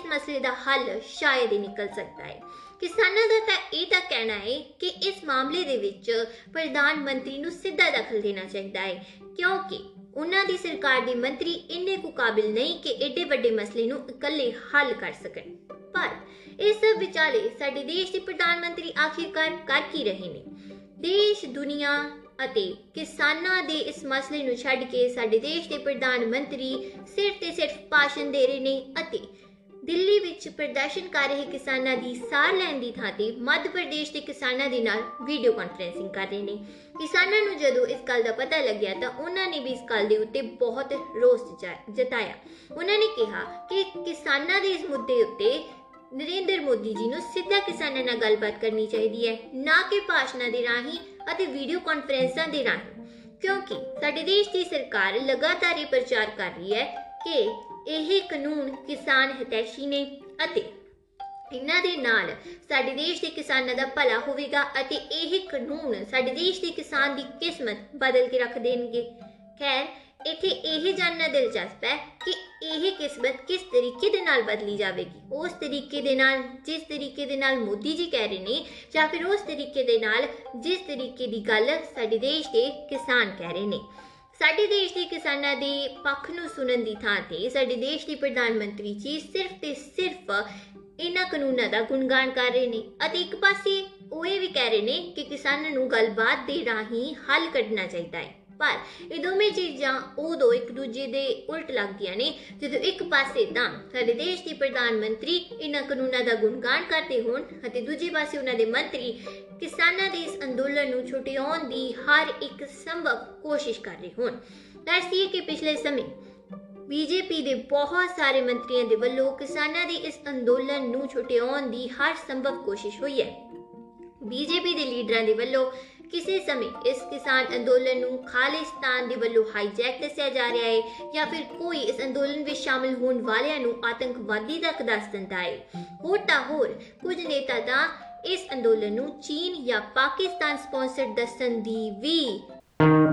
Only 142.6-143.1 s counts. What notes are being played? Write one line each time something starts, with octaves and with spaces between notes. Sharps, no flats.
D#3